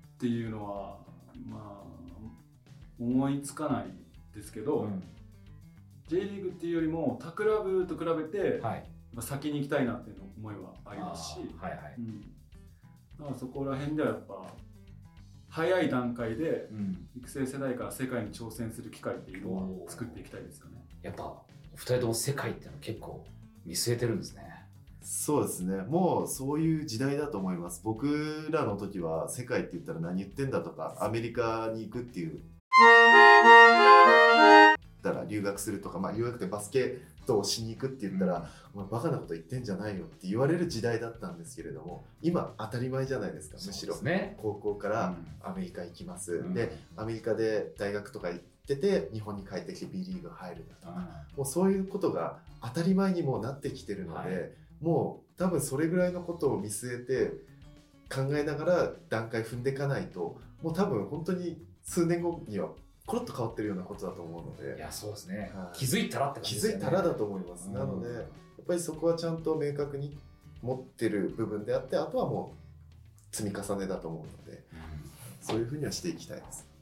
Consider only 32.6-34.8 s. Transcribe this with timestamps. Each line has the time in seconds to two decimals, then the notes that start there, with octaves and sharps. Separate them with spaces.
32.72 C6
32.80 A#3 A#5
33.12 F4 G#4
33.43 A#3 A#5
33.64 F5
33.74 F4 G#4
33.85 C5
33.97 C5
34.06 A#3 D#5
34.28 F5
34.37 D#4 G#4
34.49 A#5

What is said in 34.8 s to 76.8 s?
たら留学するとか、まあ、留学ってバスケットをしに行くって言ったら、お前バカなこと言ってんじゃないよって言われる時代だったんですけれども今当たり前じゃないですかむしろ。ね高校かうらんアメリカ行きます、うん。でアメリカで大学とか行ってて日本に帰ってきて B リーグ入るだとか。うもうそういうことが当たり前にもうなってきてるので、はいもう多分それぐらいのことを見据えて考えながら段階踏んでいかないともう多分本当に数年後にはコロッと変わってるようなことだと思うのんいでやそうですね、はい。気づいたらって感気じですよね。づいたらだと思います、うん。なのでやっぱりそこはちゃんと明確に持ってる部分であってあとはもう積み重ねだと思うのでうん。そういうふうにはしていきたいです。